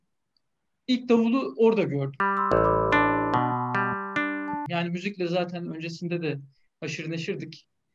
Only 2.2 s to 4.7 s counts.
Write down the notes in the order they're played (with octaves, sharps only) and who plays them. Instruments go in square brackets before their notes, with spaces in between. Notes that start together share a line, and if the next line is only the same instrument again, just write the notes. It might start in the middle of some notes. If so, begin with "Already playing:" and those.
Already playing: [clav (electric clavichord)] G3 [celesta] B5 D6
[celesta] C6 E6
[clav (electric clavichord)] A1
[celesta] E6
B5 D6
[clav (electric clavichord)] D4 [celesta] A5 C6
[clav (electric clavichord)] B2
G3
D4
[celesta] A5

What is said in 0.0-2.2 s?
ilk davulu orada gördüm.